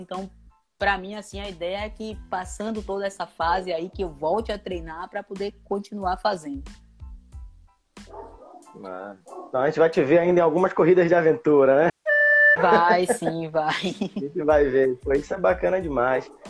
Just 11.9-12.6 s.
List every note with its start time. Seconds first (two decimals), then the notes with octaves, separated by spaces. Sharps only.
12.05 D#5
12.08 D5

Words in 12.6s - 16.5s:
Vai, sim, vai. a gente vai ver. Pô, isso é bacana demais.